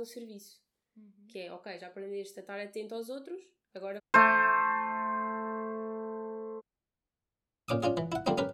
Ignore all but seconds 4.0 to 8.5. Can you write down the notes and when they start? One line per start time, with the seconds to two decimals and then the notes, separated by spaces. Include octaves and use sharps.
4.14 A3 C5
7.69 A#2 C#4 D6 D#6
7.83 C#4 D4 F4 G#4
7.97 E3
8.12 E4 F#5
8.26 D3 F3 G3 A#3 C4 D4
8.38 C#4 G4 A#4 B4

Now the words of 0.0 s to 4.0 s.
o serviço. Uhum. Que é, ok, já aprendeste a estar atento aos outros, agora